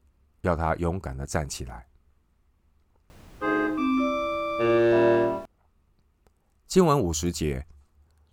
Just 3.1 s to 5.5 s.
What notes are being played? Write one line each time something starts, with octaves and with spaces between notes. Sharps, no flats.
D2 D#4 G#4 C5
C4 D6
E4 D5
A#2
G3 C#4 E5